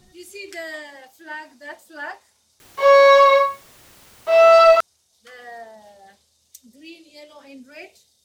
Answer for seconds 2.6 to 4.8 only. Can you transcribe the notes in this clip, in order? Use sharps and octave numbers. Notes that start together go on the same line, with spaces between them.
C#5
E5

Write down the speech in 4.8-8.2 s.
The green, yellow, and red?